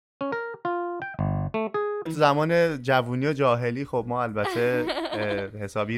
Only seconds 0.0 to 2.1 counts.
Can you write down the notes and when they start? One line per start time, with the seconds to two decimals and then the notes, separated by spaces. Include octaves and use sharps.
0.21 C#4
0.32 A#4
0.65 F4
1.02 G5
1.19 G1
1.54 A3
1.74 G#4